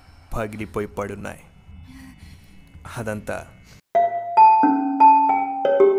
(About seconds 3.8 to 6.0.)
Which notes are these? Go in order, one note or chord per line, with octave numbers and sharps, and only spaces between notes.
F5
A5
C#4
A5
G5
C#5
G4